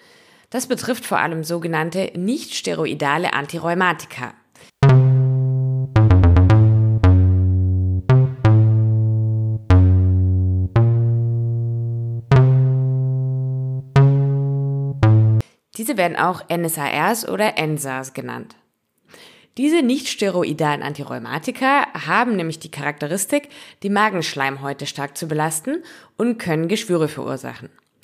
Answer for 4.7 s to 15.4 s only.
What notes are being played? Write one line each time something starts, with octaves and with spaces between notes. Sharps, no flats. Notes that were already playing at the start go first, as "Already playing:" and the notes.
C#3
C3
A2
F#2
F2
F#2
A2
F#2
C3
A2
F#2
A#2
C#3
C3
C#3
A2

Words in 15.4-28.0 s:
Diese werden auch NSARs oder NSARs genannt. Diese nicht-steroidalen Antirheumatika haben nämlich die Charakteristik, die Magenschleimhäute stark zu belasten und können Geschwüre verursachen.